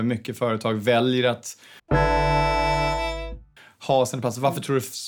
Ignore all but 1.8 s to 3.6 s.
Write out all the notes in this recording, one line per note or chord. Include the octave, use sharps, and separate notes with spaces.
G#1 D3 E4 B4 A5 G#6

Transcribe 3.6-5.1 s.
ha sina platser. Varför tror du